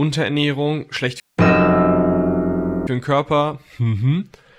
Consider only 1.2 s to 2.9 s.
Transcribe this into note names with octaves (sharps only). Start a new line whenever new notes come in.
F1 F#2 D#5 E6